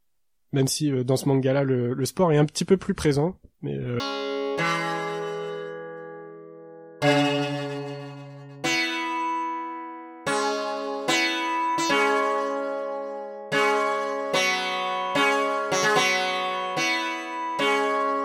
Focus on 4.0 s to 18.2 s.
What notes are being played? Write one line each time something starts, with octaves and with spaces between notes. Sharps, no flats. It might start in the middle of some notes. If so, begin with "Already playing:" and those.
Already playing: G#3 C#4
E3 G#3
C#3
B3 E4
G#3 C#4
B3 E4
E4
G#3 C#4
G#3 C#4
F#3 B3
G#3 C#4
F#3
G#3
F#3 B3
B3 E4
G#3 C#4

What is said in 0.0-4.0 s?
même si dans ce manga-là le, le, sport est un petit peu plus présent, mais